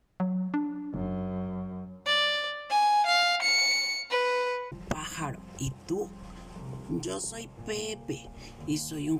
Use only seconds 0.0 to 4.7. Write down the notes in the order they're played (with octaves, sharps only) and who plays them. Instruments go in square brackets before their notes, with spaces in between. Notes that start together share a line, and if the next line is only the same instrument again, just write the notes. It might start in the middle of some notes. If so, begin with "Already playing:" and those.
[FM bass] F#3
D4
[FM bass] F#1 [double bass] F#2
[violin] D5
G#5
F5
C#7
B4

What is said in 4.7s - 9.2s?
pájaro. ¿Y tú? Yo soy Pepe y soy un